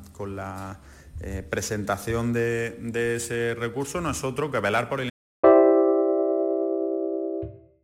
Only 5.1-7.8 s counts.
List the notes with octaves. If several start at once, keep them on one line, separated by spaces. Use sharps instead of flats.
E4 G4 C5 D5 E5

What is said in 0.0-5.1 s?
con la eh, presentación de, ese recurso no es otro que velar por el